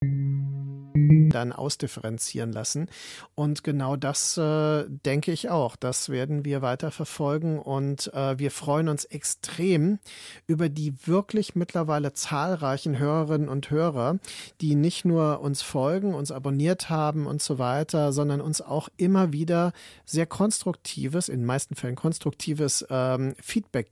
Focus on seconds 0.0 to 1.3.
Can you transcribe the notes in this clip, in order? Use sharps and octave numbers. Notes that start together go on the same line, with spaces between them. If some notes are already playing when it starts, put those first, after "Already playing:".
C#3
D3
D#3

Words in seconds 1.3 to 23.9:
dann ausdifferenzieren lassen. Und genau das äh, denke ich auch. Das werden wir weiter verfolgen. Und äh, wir freuen uns extrem über die wirklich mittlerweile zahlreichen Hörerinnen und Hörer, die nicht nur uns folgen, uns abonniert haben und so weiter, sondern uns auch immer wieder sehr konstruktives, in den meisten Fällen konstruktives positives ähm, Feedback